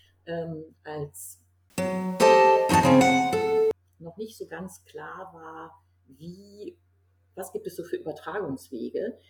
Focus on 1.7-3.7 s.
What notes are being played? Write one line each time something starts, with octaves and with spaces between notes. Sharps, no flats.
F#3
G4 A4 C5 D5 D#5 A5
E2 D#4 F#4 D#5 A5
C#3 C4 C#4
F#5
A4